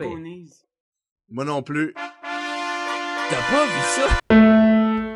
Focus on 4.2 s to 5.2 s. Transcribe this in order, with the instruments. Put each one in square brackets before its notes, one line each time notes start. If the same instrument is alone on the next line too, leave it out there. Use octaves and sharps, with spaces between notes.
[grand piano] A3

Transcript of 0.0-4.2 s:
Goonies. Moi non plus. T'as pas vu ça?